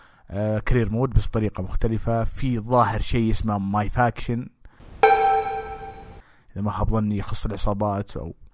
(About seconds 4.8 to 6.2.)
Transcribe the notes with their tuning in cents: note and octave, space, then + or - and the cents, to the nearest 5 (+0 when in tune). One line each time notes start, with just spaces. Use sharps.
A4 +0 G5 +0